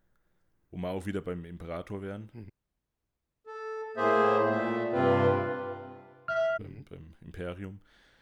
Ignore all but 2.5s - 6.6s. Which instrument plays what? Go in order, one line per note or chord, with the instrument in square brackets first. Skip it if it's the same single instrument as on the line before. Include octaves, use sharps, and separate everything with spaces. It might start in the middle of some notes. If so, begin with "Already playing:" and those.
[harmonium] A4
A2 A#3 G#4 C5 E5
A#2 A3 E5
G2 C3 C4 F4 B4
[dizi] E5 [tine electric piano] F6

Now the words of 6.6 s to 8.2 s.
beim, beim Imperium.